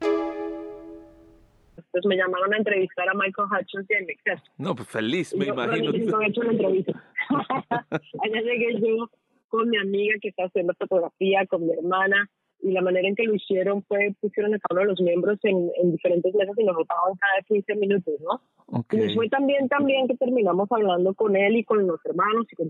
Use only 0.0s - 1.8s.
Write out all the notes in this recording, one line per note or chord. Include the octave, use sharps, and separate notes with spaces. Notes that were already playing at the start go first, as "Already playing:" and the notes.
E4 G#4 D5